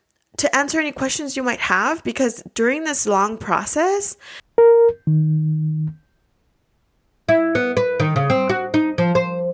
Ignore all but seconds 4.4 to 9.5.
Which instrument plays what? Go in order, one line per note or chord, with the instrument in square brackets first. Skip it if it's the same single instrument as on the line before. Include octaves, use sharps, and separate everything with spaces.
[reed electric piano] A#4
D#3
[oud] E4
B3
B4
D#3
C#3
C4
F#4
D#4
F3
C5